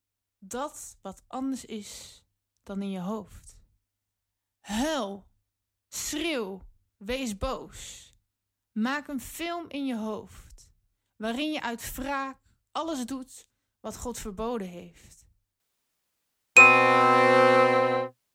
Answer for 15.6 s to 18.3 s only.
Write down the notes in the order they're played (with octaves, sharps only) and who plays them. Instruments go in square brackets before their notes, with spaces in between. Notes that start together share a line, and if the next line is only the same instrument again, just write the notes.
[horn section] B2 C4 [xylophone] D#7